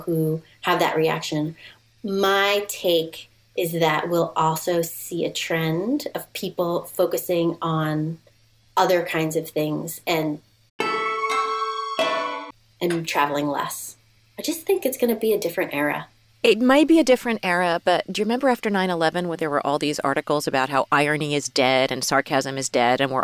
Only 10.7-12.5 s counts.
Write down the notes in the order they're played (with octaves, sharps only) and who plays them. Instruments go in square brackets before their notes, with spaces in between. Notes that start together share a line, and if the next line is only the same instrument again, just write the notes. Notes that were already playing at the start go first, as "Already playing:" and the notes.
[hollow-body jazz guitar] A4 [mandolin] E5 [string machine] C#6
[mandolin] C5 E6
[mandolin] D4 B4 [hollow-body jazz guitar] E5